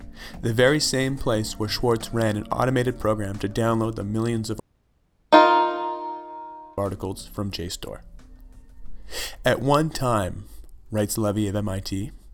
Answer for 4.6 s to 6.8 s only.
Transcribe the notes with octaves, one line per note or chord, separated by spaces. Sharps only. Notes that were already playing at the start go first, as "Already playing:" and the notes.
D#4 F4 A#4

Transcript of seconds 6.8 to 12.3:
articles from JSTOR. At one time, writes Levy of MIT,